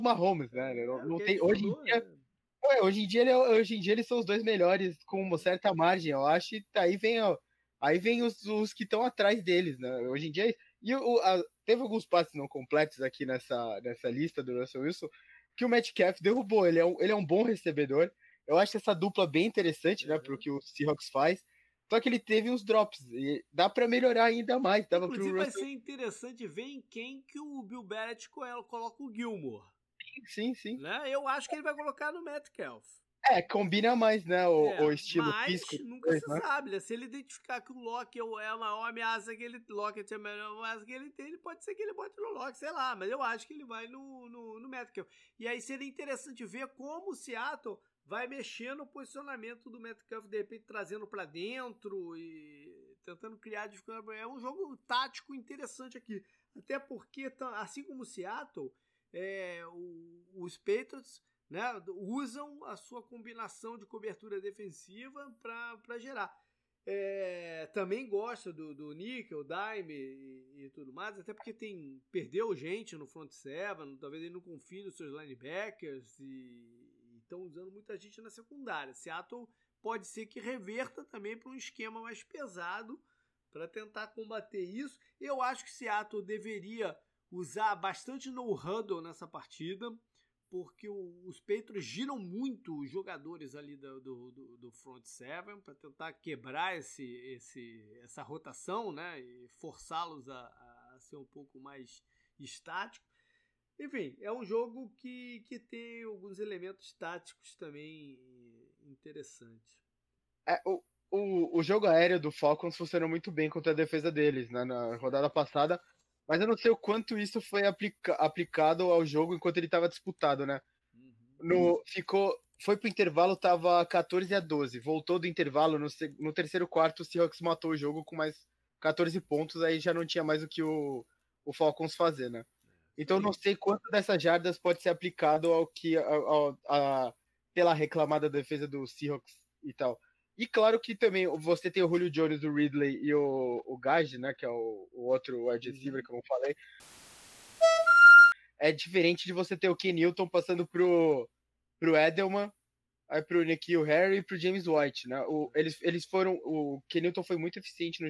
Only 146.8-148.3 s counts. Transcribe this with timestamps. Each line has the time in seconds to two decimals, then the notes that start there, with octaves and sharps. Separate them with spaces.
147.61 E5
147.86 F6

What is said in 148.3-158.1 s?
É diferente de você ter o Ken Newton passando pro, pro Edelman, aí pro Nikhil Harry e pro James White, né? O, eles, eles foram. O Ken Newton foi muito eficiente no